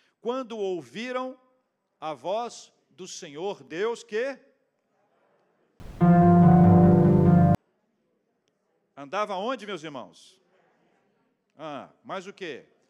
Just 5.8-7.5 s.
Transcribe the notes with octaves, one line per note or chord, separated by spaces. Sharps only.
F3
G2
D3
G2
G2
G2
F3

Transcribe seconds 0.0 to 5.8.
quando ouviram a voz do Senhor Deus que